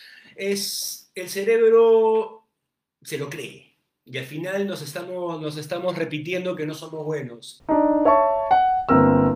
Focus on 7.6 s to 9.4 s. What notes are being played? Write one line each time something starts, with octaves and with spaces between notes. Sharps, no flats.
D4 D#4
C#5 E5 A5 C#6
F#5
G1 A#3 C4 A#4 E6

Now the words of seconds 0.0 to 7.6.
es el cerebro se lo cree. Y al final nos estamos, nos estamos repitiendo que no somos buenos.